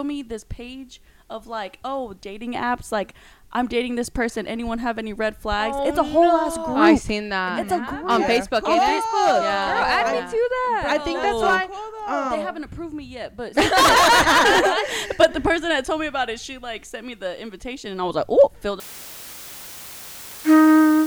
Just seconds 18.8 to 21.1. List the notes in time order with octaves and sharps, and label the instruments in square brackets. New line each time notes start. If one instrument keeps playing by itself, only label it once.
[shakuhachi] D#4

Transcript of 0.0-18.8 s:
me this page of like, oh, dating apps like I'm dating this person. Anyone have any red flags? Oh, it's a whole ass group. I seen that. It's a group. on Facebook. On ain't? Facebook. Yeah. Girl, add Yeah. me to that. I think that's Oh. why. Um, they haven't approved me yet, but but the person that told me about it, she like sent me the invitation, and I was like, oh, filled